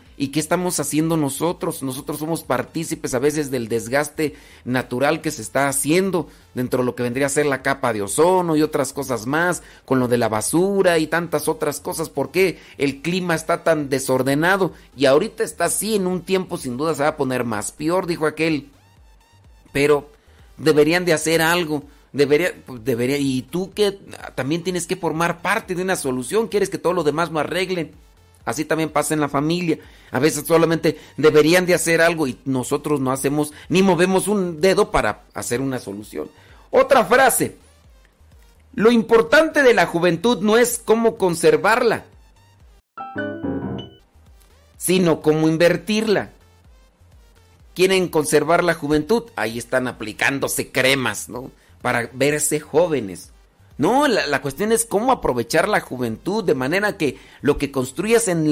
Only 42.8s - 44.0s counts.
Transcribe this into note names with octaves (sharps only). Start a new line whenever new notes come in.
G5 E6
G#2 C#4 D5 F#6
E4
F2 C#3 G3 A#3 C4 C#4
C2 F#2 A#2
F#7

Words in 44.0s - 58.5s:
sino cómo invertirla. Quieren conservar la juventud, ahí están aplicándose cremas, ¿no? Para verse jóvenes. No, la, cuestión es cómo aprovechar la juventud de manera que lo que construyas en